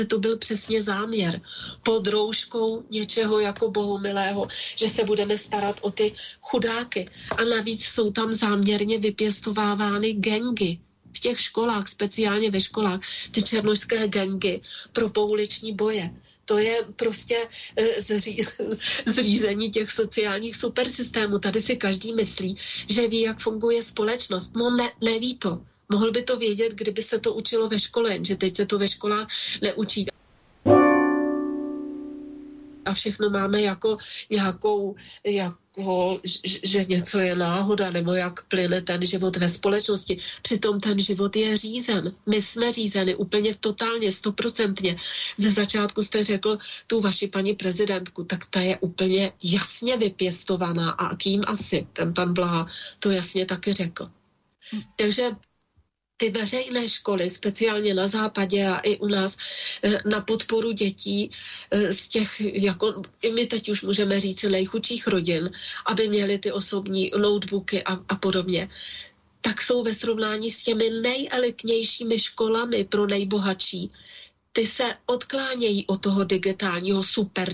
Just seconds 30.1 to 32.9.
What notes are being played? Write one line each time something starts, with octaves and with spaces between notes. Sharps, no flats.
C4 D4 F4 F#4 D5